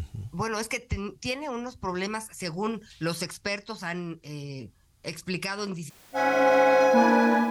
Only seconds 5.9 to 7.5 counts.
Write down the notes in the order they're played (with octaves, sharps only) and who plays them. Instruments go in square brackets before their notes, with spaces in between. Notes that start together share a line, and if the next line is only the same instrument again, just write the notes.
[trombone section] G#1 C5 [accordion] C#4 E5 F#5 [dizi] G#5
[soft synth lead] A#3 [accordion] D4 E4 B4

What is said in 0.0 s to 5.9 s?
Bueno, es que tiene unos problemas, según los expertos han eh, explicado en,